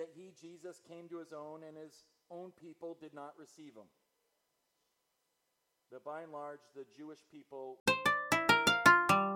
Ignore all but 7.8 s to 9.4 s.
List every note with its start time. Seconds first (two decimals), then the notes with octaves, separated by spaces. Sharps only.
7.87 C5
8.06 D5
8.32 E4
8.49 A#4
8.67 F5
8.86 F4
9.09 G3